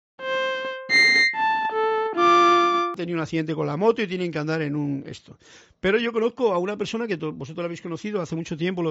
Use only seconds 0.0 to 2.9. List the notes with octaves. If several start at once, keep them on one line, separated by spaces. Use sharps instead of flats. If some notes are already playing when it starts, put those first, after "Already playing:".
C5
A#6 C7
A5
A4
F4 D6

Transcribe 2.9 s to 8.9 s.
tenido un accidente con la moto y tienen que andar en un esto. Pero yo conozco a una persona que vosotros la habéis conocido hace mucho tiempo, lo